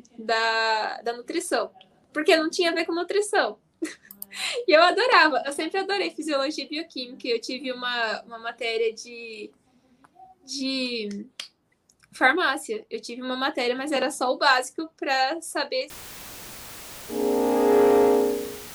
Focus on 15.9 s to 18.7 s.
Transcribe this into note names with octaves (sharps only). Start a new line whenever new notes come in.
A#3 C4 D4 G#4